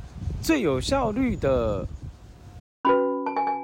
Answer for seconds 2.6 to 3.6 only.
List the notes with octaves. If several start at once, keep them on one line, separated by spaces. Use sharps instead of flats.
C#4 F#4 B4 B5
A5
G#5
G#5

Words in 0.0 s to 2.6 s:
最有效率的